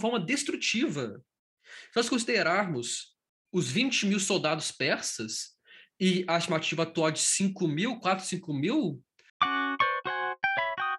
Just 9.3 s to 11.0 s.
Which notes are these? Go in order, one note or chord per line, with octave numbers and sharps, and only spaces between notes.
C#4 F#4 F#5 D6
B4 C5 D5 C#6
F#4 C5 F#5 G#5
G5
C#5 E5 B5
F#4 G5 D#6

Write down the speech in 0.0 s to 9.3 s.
forma destrutiva. Se nós considerarmos os 20 mil soldados persas, e a estimativa atual de 5 mil, 4, 5 mil,